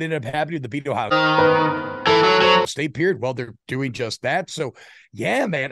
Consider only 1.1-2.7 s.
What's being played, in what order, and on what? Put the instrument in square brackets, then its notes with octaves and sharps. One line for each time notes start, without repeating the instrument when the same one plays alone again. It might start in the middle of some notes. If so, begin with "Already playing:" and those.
Already playing: [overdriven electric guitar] D#3 [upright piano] C5
[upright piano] B4
[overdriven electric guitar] E3 [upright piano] A4
[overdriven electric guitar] F#3
[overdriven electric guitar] F#3 [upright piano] C5